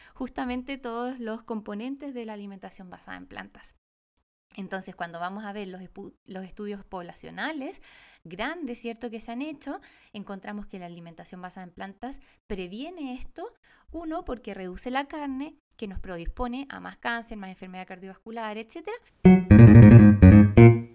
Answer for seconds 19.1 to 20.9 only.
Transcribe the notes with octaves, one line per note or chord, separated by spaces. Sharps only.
F#3
G#2
A#2
G#2
A#2
G#2
A#2
G#2
F#2
G#2
A#2